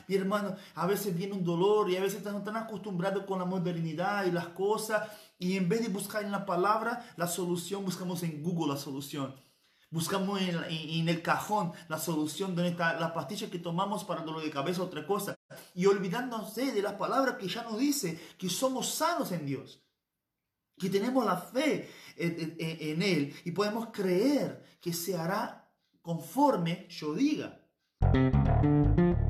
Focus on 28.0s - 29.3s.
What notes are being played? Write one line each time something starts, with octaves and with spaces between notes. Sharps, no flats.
F1
C3
C#2
D1
D3
G#1
F3
D1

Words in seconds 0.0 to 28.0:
Mi hermano, a veces viene un dolor y a veces están tan acostumbrados con la modernidad y las cosas, y en vez de buscar en la palabra la solución, buscamos en Google la solución. Buscamos en, el cajón la solución donde está la pastilla que tomamos para dolor de cabeza, otra cosa. Y olvidándose de la palabra que ya nos dice que somos sanos en Dios. Que tenemos la fe en, Él y podemos creer que se hará conforme yo diga.